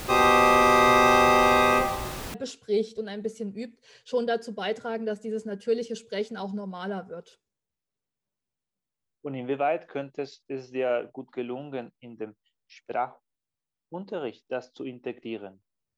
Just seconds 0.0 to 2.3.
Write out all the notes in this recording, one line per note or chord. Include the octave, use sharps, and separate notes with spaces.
B2 G4 C5 D#6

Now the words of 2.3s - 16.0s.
bespricht und ein bisschen übt, schon dazu beitragen, dass dieses natürliche Sprechen auch normaler wird. Und inwieweit könnte es, dir gut gelungen, in dem Sprachunterricht das zu integrieren?